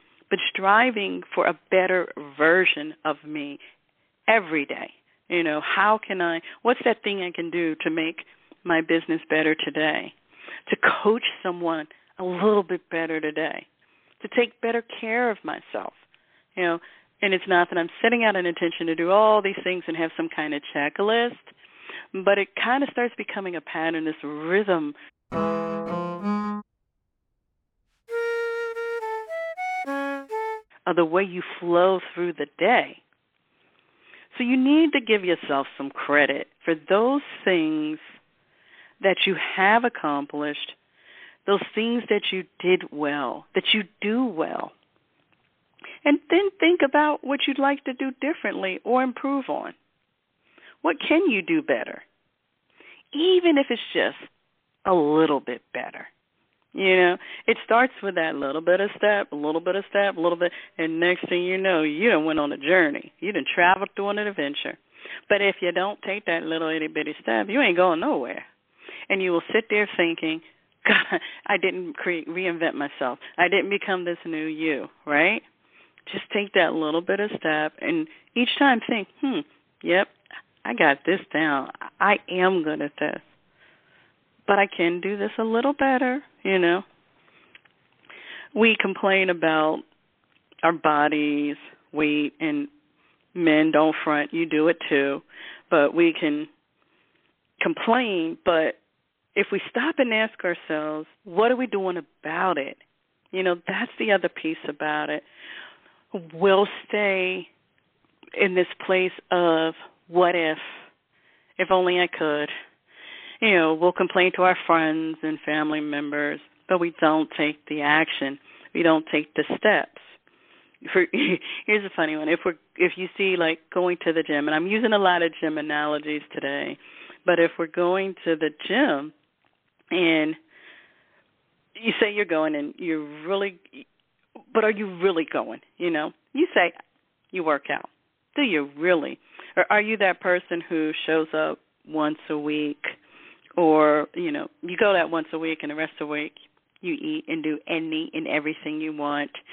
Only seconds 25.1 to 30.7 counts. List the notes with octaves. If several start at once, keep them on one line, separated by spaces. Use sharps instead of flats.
E3 G#3
F3
G#3
A#4
A#4
A4
E5
F#5
C#4
A4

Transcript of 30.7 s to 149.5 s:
of the way you flow through the day. So you need to give yourself some credit for those things that you have accomplished, those things that you did well, that you do well. And then think about what you'd like to do differently or improve on. What can you do better? even if it's just a little bit better. You know, it starts with that little bit of step, a little bit of step, a little bit, and next thing you know, you done went on a journey. You done traveled through an adventure. But if you don't take that little itty bitty step, you ain't going nowhere. And you will sit there thinking, God, I didn't create, reinvent myself. I didn't become this new you, right? Just take that little bit of step, and each time think, hmm, yep, I got this down. I am good at this but I can do this a little better, you know. We complain about our bodies, weight, and men don't front, you do it too. But we can complain, but if we stop and ask ourselves, what are we doing about it? You know, that's the other piece about it. We'll stay in this place of what if, if only I could, you know, we'll complain to our friends and family members, but we don't take the action. We don't take the steps. For, here's a funny one. If we're if you see like going to the gym, and I'm using a lot of gym analogies today, but if we're going to the gym and you say you're going and you're really but are you really going? You know, you say you work out. Do you really? Or are you that person who shows up once a week or you know you go that once a week and the rest of the week you eat and do any and everything you want